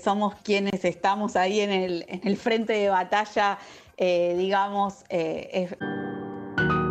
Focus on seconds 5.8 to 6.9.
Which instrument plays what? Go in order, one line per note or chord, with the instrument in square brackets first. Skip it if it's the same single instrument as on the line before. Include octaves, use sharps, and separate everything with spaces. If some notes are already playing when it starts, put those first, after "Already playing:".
Already playing: [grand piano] D3 G3 A#3 G6 A6
D#2 D#3 F#3 A#3 F#6
D#6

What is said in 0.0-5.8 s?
somos quienes estamos ahí en el, en el frente de batalla, eh, digamos, eh,